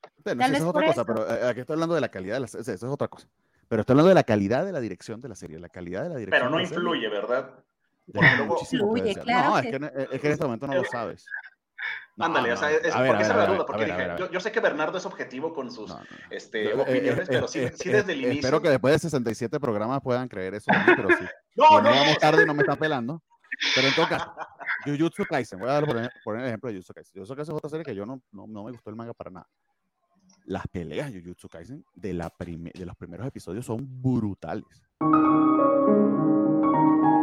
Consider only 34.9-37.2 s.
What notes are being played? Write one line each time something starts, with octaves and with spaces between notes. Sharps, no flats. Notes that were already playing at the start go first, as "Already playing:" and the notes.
D#3 C#6
D#6
C#6
D#3
C#4
G#3
D#3
D#3
C#6
D#3 A#5
D#3 G#5